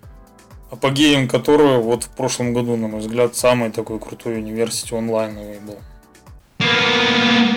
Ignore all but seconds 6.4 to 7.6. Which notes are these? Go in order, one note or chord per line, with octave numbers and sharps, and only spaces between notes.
A#3 B3